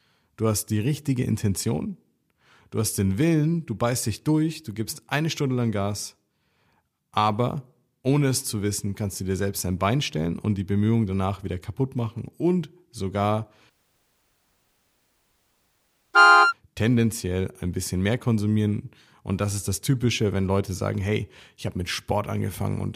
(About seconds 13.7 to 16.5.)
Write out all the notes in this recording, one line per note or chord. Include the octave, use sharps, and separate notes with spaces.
F4 G#4 G5 F6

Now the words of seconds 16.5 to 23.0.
tendenziell ein bisschen mehr konsumieren. Und das ist das Typische, wenn Leute sagen, hey, ich habe mit Sport angefangen und